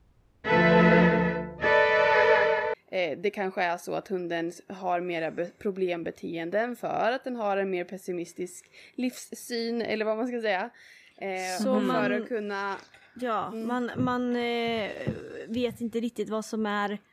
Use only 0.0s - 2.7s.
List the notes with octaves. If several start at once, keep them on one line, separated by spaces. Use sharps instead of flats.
D2 F3 A4 B4 E5
A4 B4 D5 D#5